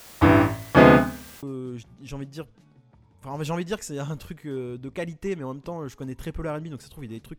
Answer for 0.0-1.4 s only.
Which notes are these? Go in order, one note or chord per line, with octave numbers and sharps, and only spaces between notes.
A1 G2 E3
D2 C3 F3 G#3 B3